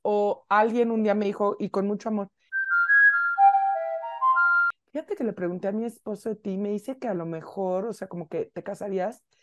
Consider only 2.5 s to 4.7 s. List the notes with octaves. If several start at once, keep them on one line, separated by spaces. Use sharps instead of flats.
G6
F6
G#6
F6
G5
G5
E5
A#5
C6
F6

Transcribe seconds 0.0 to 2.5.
O alguien un día me dijo, y con mucho amor,